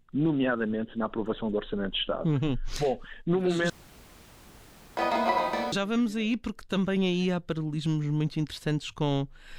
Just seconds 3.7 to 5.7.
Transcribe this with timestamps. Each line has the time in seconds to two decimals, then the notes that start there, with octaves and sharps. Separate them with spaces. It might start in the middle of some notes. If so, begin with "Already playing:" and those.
4.97 G3 B3 A4 D#5
5.11 A#3 B3 E4 B4
5.26 F3 F#3 A4 B5
5.37 D#3 F3 D#4
5.53 A#3 B3 A4 D5